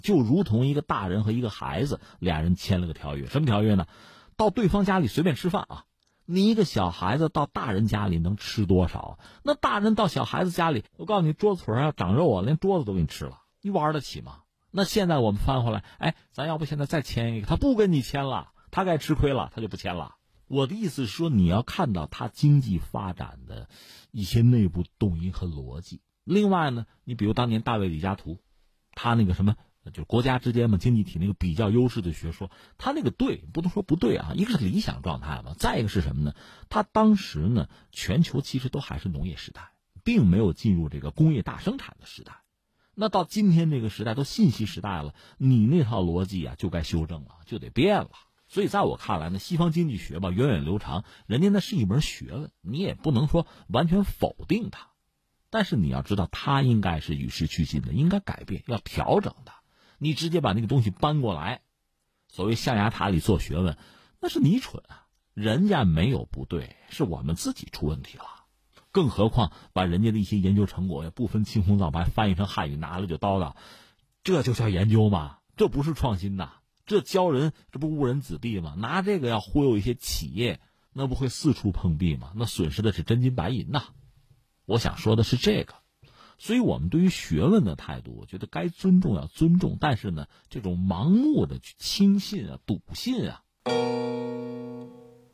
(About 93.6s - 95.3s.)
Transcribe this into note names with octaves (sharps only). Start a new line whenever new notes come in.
B2 A#4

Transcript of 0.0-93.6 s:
就如同一个大人和一个孩子俩人签了个条约，什么条约呢？到对方家里随便吃饭啊。你一个小孩子到大人家里能吃多少？那大人到小孩子家里，我告诉你，桌子腿上长肉啊，连桌子都给你吃了，你玩得起吗？那现在我们翻回来，哎，咱要不现在再签一个？他不跟你签了，他该吃亏了，他就不签了。我的意思是说，你要看到他经济发展的一些内部动因和逻辑。另外呢，你比如当年大卫李嘉图，他那个什么就国家之间嘛，经济体那个比较优势的学说，他那个对，不能说不对啊。一个是理想状态嘛，再一个是什么呢？他当时呢，全球其实都还是农业时代，并没有进入这个工业大生产的时代。那到今天这个时代都信息时代了，你那套逻辑啊就该修正了，就得变了。所以在我看来呢，西方经济学吧源远流长，人家那是一门学问，你也不能说完全否定它。但是你要知道，它应该是与时俱进的，应该改变、要调整的。你直接把那个东西搬过来，所谓象牙塔里做学问，那是你蠢啊！人家没有不对，是我们自己出问题了。更何况把人家的一些研究成果也不分青红皂白翻译成汉语拿了就叨叨，这就叫研究吗？这不是创新呐！这教人这不误人子弟吗？拿这个要忽悠一些企业，那不会四处碰壁吗？那损失的是真金白银呐！我想说的是这个。所以，我们对于学问的态度，我觉得该尊重要尊重，但是呢，这种盲目的去轻信啊、笃信啊，